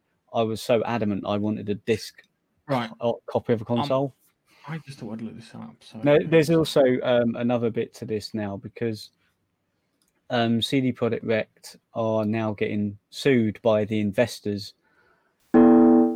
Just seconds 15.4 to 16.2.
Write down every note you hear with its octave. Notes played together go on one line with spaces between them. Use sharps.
B3 E4 A4 D5 G5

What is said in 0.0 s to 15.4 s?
I was so adamant I wanted a disc right. copy of a console. Um, I just thought I'd look this up. So No, there's also um, another bit to this now because um, CD Projekt Red are now getting sued by the investors